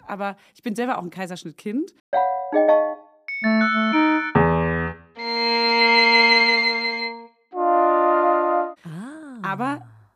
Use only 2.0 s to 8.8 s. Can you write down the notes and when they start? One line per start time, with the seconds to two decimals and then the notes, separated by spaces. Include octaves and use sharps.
2.13 C#5 F5 F#5 B5
2.52 D#4 G#4 D#5 G5
2.68 D#5 F5 A5 C#6
3.28 C#7
3.44 A3 A6
3.60 E6 F#6 C#7
3.72 A3
3.93 D#4 D7
4.35 E2
5.22 A#3 C7
7.54 D4 F4 D#5 F5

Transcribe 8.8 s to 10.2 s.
Ah. Aber